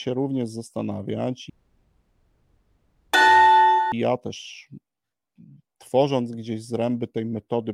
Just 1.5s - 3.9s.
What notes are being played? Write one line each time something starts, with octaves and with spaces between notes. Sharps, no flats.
F#4 A5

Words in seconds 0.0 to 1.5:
się również zastanawiać,